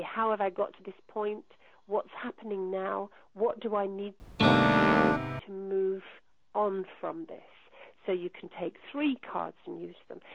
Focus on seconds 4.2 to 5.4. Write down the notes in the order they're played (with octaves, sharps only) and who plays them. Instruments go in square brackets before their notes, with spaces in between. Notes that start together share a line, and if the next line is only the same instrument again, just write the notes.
[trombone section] D#2 [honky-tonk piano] G#2 C3 B3 [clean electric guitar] G3 A3 [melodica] D4